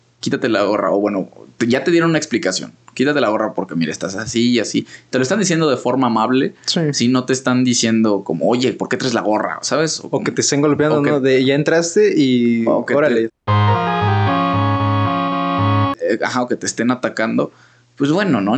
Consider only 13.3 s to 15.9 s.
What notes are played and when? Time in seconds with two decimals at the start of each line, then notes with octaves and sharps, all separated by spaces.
13.47 G#2 C5
13.68 A#4
13.74 F3
13.87 G#4
14.01 G#2
14.07 G4
14.26 F3 C#4
14.53 G#2
14.79 G#2
15.05 F3
15.32 F3
15.58 G#2